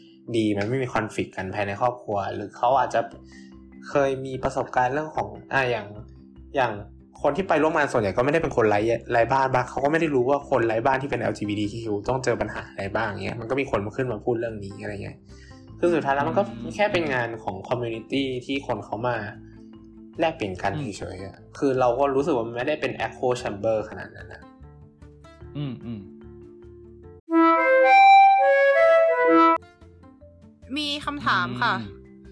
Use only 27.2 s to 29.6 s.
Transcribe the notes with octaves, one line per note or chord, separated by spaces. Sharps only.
E4
C5
G5
C#5
E5
B4
E4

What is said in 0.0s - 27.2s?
ดีมันไม่มีคอนฟ lict กันภายในครอบครัว หรือเขาอาจจะ เคยมีประสบการณ์เรื่องของอะอย่างอย่างคนที่ไปร่วมงานส่วนใหญ่ก็ไม่ได้เป็นคนไร้ ไร้บ้านบ้างเขาก็ไม่ได้รู้ว่าคนไร้บ้านที่เป็น LGBTQ ต้องเจอปัญหาอะไรบ้างเงี้ยมันก็มีคนมาขึ้นมาพูดเรื่องนี้อะไรเงี้ย คือสุดท้ายแล้วมันก็ แค่เป็นงานของ community ที่คนเขามา แลกเปลี่ยนกันเฉยๆอะคือเราก็รู้สึกว่ามันไม่ได้เป็น echo chamber ขนาดนั้นนะ อืมอืม